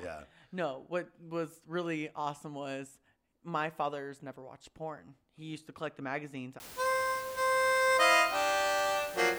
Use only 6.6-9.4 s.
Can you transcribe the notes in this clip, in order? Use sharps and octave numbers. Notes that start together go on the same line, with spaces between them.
C5
C5
E4 D#5 F5
D4 G4
F3 F#3 A#3